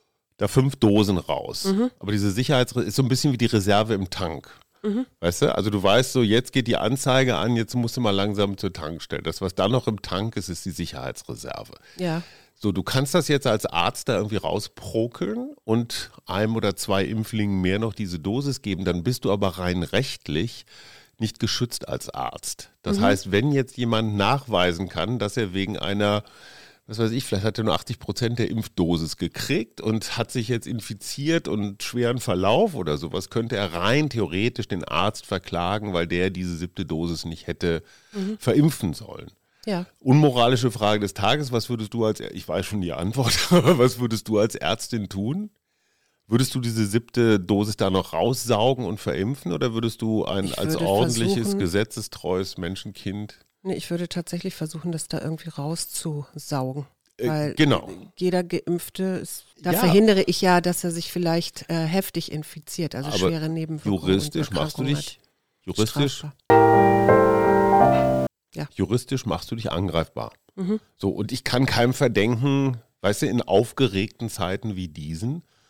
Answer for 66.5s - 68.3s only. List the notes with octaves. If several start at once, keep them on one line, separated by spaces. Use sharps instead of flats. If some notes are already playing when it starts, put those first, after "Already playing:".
Already playing: A2 G4 A#4
G3
A2 A4 C5
G3
G5
C2 D5 F5